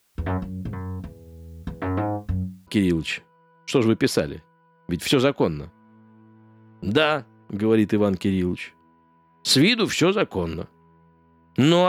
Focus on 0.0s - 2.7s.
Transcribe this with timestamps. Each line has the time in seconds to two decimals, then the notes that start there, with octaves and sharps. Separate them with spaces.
0.18 E2
0.26 F#2
0.42 F#2
0.65 G#2
0.73 F#2
1.04 E2
1.67 E2
1.82 F#2
1.97 G#2
2.29 F#2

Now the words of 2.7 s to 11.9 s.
Кириллович, что же вы писали? Ведь все законно. Да, говорит Иван Кириллович. С виду все законно. Но